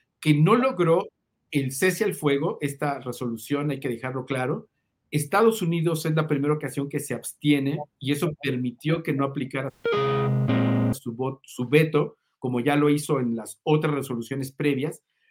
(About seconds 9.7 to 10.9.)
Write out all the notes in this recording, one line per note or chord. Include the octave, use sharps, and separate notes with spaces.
A#4
C3 F3 G#3 G#4
A#2 G#3 C4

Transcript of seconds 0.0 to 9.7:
que no logró el cese al fuego, esta resolución hay que dejarlo claro. Estados Unidos es la primera ocasión que se abstiene y eso permitió que no aplicara